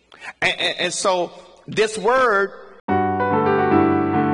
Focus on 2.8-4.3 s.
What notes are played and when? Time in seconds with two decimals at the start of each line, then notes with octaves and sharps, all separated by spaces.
2.88 G2 F#4
3.20 B4
3.30 D3 A3 A4
3.46 G4
3.58 F#4
3.71 G2 E4
4.13 D3 A3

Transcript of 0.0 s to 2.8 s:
And, and, and so this word